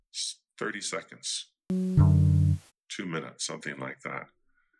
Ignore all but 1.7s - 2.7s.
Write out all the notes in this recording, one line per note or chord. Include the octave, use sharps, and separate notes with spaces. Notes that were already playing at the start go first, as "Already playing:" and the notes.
Already playing: F#3
F#2 D3